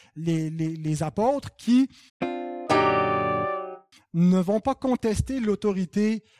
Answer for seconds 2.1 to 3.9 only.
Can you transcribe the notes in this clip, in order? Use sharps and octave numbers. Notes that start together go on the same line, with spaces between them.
C4 D4 F4
F#2 A#2 D3 F#3 D#4 G4 D5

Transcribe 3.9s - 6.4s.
ne vont pas contester l'autorité